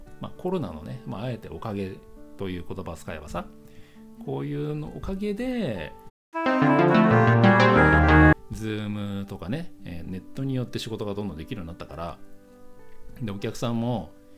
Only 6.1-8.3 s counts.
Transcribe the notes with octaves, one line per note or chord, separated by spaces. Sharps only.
E4
C4 D#4
D3 F4
E4
F3
A3 E4 F#4
F#4
A#2 F4 G4
A#2
G3 F#4 G#4
C4
A4
D#2 G#4 A#4
D#2
G4
D#3 F#4 G#4